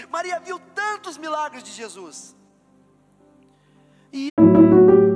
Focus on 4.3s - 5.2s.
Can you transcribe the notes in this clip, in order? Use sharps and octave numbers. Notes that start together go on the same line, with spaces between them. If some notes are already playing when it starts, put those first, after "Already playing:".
A2 F#3 E4
E4
F#4
G4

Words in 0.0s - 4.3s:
Maria viu tantos milagres de Jesus, e